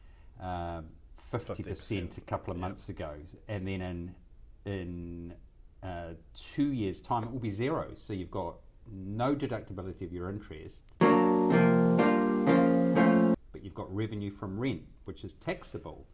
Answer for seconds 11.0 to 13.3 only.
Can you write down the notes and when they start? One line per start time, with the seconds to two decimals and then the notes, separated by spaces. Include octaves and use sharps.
11.01 F#3 A#3 D4
11.50 C3 F3 A#3
11.98 G3 A#3 D4 F4
12.47 C#3 F3 A#3 C#4 F4
12.95 A#2 F3 A3 C#4 F4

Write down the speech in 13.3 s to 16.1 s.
but you've got revenue from rent, which is taxable.